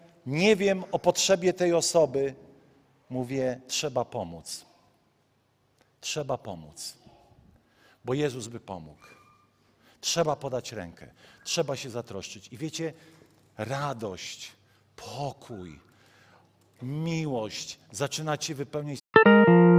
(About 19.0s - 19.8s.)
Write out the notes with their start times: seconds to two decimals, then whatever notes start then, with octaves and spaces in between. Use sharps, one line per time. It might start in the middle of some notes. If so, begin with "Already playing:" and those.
19.16 A4
19.25 G#3 A#4
19.47 F3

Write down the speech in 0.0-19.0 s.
nie wiem o potrzebie tej osoby, mówię, trzeba pomóc. Trzeba pomóc, bo Jezus by pomógł. Trzeba podać rękę, trzeba się zatroszczyć. I wiecie, radość, pokój, miłość zaczyna cię wypełniać,